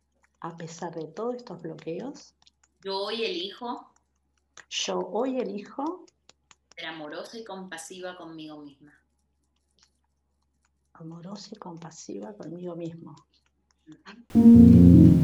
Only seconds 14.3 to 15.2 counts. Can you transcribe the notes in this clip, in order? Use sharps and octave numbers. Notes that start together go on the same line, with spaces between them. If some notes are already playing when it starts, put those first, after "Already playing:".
A#3
F2
F2
D#3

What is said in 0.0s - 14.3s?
A pesar de todos estos bloqueos. Yo hoy elijo. Yo hoy elijo. Ser amorosa y compasiva conmigo misma. Amorosa y compasiva conmigo mismo.